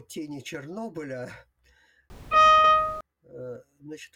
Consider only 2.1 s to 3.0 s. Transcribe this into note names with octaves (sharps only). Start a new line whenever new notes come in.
D#5